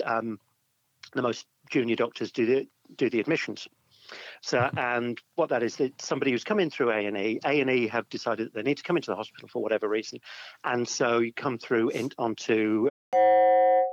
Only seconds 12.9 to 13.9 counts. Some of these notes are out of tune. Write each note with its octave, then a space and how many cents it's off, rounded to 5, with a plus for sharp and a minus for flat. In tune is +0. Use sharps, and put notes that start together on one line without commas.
C5 +25 F#5 +0